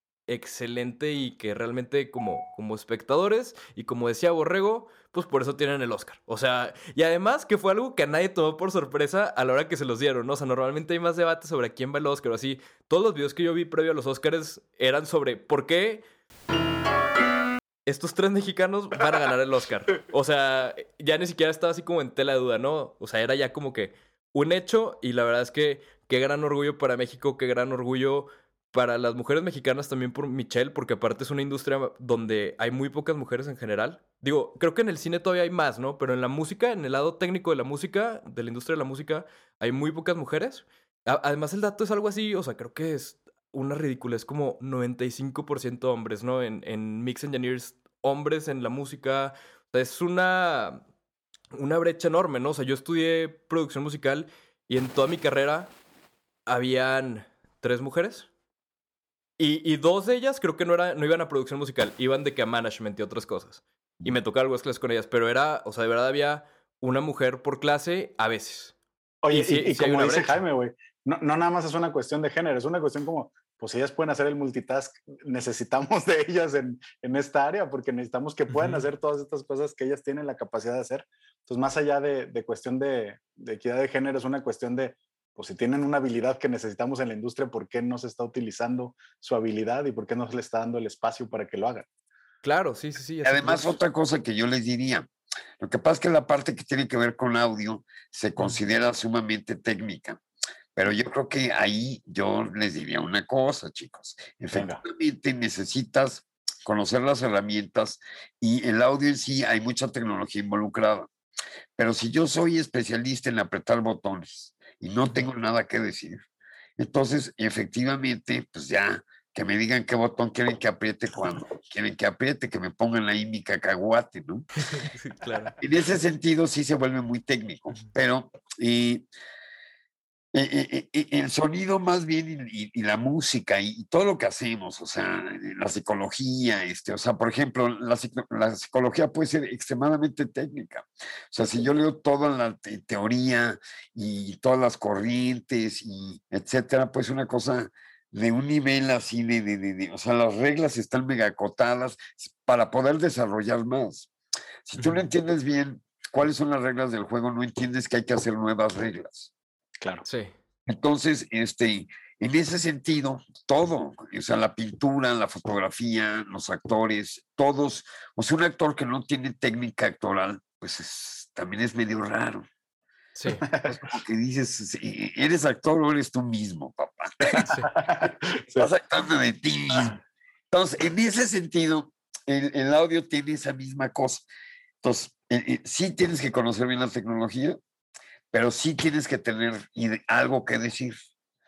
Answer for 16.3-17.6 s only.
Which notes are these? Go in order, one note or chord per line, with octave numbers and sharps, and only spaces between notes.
F1 E3 F7
C#4 F#4 G#4 D5 E5
B3 E5 F6 C7